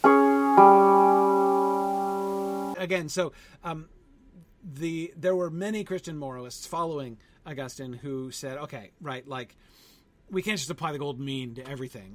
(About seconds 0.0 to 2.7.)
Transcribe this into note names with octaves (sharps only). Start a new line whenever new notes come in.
C#4 G#4 C#5
G3